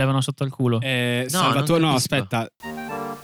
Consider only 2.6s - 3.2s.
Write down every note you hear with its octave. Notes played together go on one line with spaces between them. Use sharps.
D#2 A#5
G5
D3 G3 A#3 A5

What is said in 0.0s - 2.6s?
l'avevano sotto al culo. Eh, No, Salvatore, non no, aspetta.